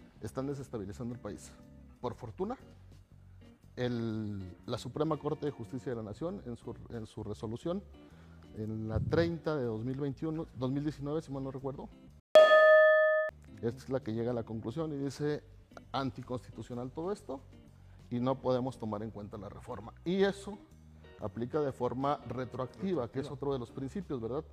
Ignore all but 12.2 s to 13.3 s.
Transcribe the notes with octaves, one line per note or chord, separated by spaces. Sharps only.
D#5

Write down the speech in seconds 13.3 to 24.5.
es la que llega a la conclusión y dice anticonstitucional todo esto y no podemos tomar en cuenta la reforma. Y eso aplica de forma retroactiva, que es otro de los principios, ¿verdad?